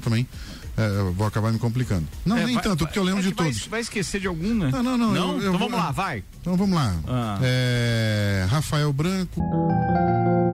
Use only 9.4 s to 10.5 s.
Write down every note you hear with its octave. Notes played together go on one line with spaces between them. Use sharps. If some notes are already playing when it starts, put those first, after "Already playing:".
Already playing: E2 E3 G3 G#5
E3 G3
A#2 G5
G5
F3
F5
A#2 F5
F3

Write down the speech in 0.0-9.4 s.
também eh, eu vou acabar me complicando. Não, É, nem vai- tanto, porque eu lembro é de que vai- todos. Vai esquecer de algum, né? Não, não, não. eu- eu então vou- vamos lá, vai. Então vamos lá. Ah. É, Rafael Branco,